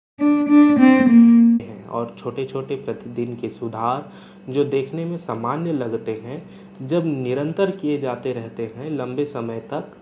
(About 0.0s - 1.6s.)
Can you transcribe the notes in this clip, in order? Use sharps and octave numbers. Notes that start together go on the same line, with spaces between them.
D4
D4
C4
A#3